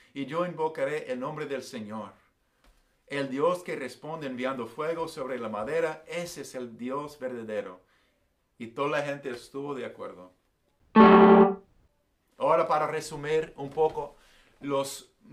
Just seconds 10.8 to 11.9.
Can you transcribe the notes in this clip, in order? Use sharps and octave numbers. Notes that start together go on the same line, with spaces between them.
F#3 G3 A3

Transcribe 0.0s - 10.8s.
y yo invocaré el nombre del Señor. El Dios que responde enviando fuego sobre la madera, ese es el Dios verdadero. Y toda la gente estuvo de acuerdo.